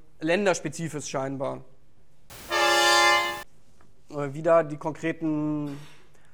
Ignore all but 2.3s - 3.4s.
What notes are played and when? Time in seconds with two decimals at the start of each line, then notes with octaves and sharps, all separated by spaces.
2.51 F4 G#4 C#5 D5 A5 C6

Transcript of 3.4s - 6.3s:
äh, wie da die konkreten,